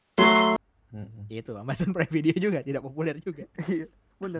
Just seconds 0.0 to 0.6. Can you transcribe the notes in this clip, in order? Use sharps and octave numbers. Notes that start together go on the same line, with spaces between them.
F#3 A3 C6